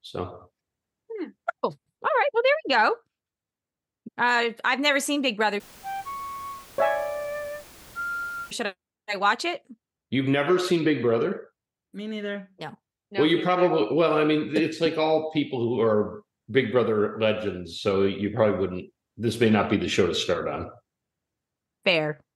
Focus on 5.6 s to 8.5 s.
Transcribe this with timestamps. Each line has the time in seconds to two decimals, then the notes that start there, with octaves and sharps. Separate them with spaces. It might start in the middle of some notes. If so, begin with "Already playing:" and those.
5.83 G5
6.05 C#6
6.78 C#5 D5 E5 G#5
7.96 F6